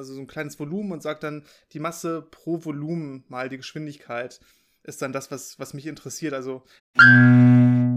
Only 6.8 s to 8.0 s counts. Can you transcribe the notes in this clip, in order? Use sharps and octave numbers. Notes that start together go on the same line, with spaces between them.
B2 F6 G6 G#6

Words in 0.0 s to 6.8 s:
also so ein kleines Volumen und sagt dann die Masse pro Volumen mal die Geschwindigkeit ist dann das, was, was mich interessiert, also